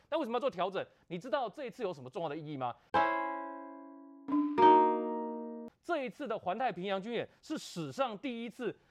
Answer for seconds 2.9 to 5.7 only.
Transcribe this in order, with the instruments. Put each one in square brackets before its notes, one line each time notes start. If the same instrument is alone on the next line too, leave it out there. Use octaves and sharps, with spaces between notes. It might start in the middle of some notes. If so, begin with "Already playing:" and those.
[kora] C#4 E4 C5 [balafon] E5 G#5
[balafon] C#4 D4
[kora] A#3 D#4 [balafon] F#4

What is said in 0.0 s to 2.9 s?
那为什么要做调整？你知道这一次有什么重要的意义吗？